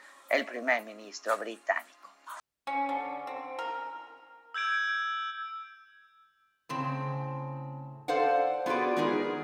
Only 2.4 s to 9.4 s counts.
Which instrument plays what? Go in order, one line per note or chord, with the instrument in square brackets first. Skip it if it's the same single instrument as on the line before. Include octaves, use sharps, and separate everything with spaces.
[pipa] C#4
D3
C4
A#4
[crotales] E6 G6 G#6 D7
[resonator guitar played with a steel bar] A2 C#3 C4
A4 C5 D5 F5 F#5
B3 F4 F#4 G#4 D5
G#3 B3 D#4 G#4 A#4